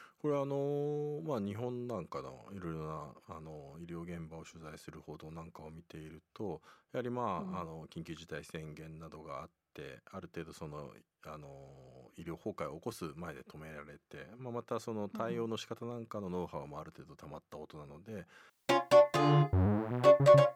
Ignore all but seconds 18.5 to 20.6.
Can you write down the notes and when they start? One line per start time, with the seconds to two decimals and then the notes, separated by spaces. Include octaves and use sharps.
18.69 C#4 F4
18.91 D4 F#4
19.14 D3 F4 G#4
19.53 F#2
19.66 G#2
19.78 A2
19.91 B2
20.04 C#3 D4 F#4
20.20 C#3
20.26 D4 F#4
20.34 C#3
20.38 C#4 F4